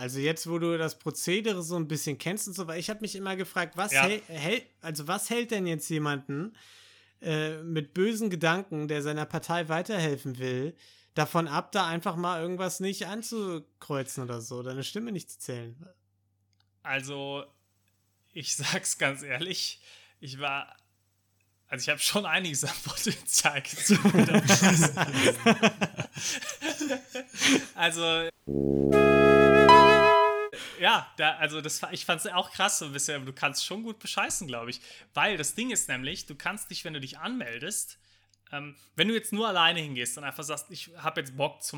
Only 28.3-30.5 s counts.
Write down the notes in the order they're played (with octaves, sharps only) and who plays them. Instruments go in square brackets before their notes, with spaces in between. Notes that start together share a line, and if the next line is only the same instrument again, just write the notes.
[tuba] C#2
[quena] G#4 [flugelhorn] E5
[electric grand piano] B5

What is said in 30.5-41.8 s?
ja, da, also das, ich fand es auch krass so ein bisschen. Du kannst schon gut bescheißen, glaube ich. Weil das Ding ist nämlich, du kannst dich, wenn du dich anmeldest, ähm, wenn du jetzt nur alleine hingehst und einfach sagst, ich habe jetzt Bock zu